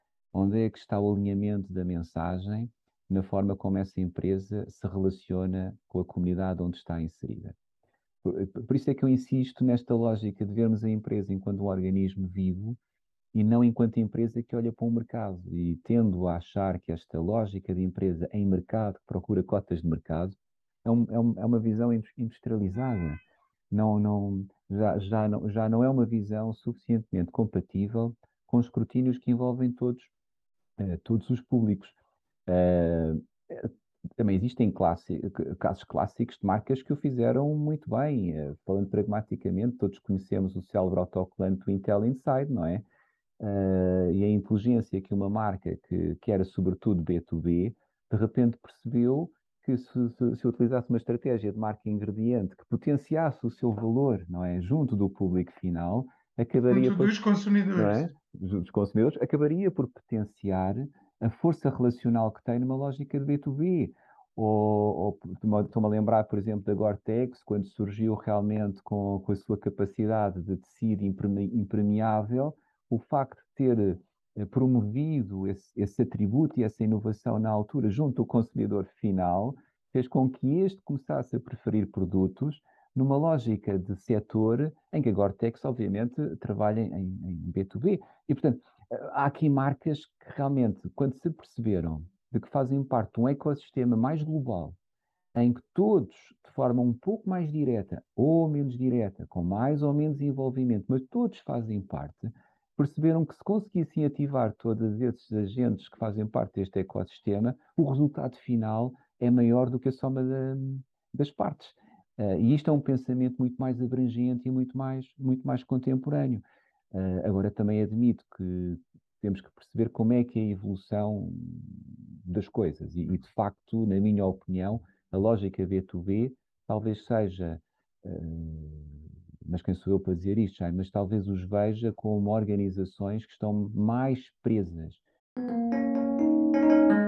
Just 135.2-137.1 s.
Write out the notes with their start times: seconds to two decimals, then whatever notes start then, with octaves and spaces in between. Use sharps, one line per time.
135.37 B3
135.49 A#3
135.72 C#4
135.95 C#4
136.19 D#4
136.54 C#4
136.63 D#4
136.70 C#4
136.90 G#3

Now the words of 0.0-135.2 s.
Onde é que está o alinhamento da mensagem na forma como essa empresa se relaciona com a comunidade onde está inserida? Por, por, isso é que eu insisto nesta lógica de vermos a empresa enquanto um organismo vivo e não enquanto empresa que olha para o mercado. E tendo a achar que esta lógica de empresa em mercado, que procura cotas de mercado, é, um, é, um, é uma visão industrializada. Não, não, já, já, não, já não é uma visão suficientemente compatível com os escrutínios que envolvem todos, eh, todos os públicos. Eh, também existem casos clássicos de marcas que o fizeram muito bem. Uh, falando pragmaticamente, todos conhecemos o célebre autocolante Intel Inside, não é? uh, e a inteligência que uma marca que, que era sobretudo B2B, de repente percebeu que se, se, se, utilizasse uma estratégia de marca ingrediente que potenciasse o seu valor, não é, junto do público final, acabaria junto por, dos consumidores, é? dos consumidores, acabaria por potenciar a força relacional que tem numa lógica de B2B. Ou, ou estou-me a lembrar, por exemplo, da Gore-Tex, quando surgiu realmente com, com a sua capacidade de tecido impermeável, o facto de ter promovido esse, esse atributo e essa inovação na altura junto ao consumidor final, fez com que este começasse a preferir produtos numa lógica de setor em que a Gore-Tex, obviamente, trabalha em, em, B2B. E, portanto, eh, há aqui marcas que realmente, quando se perceberam de que fazem parte de um ecossistema mais global, em que todos, de forma um pouco mais direta ou menos direta, com mais ou menos envolvimento, mas todos fazem parte, perceberam que se conseguissem ativar todos esses agentes que fazem parte deste ecossistema, o resultado final é maior do que a soma das partes. Uh, e isto é um pensamento muito mais abrangente e muito mais, muito mais contemporâneo. Uh, agora, também admito que temos que perceber como é que é a evolução das coisas. E, e de facto, na minha opinião, a lógica B2B talvez seja. Uh, mas quem sou eu para dizer isto, já? mas talvez os veja como organizações que estão mais presas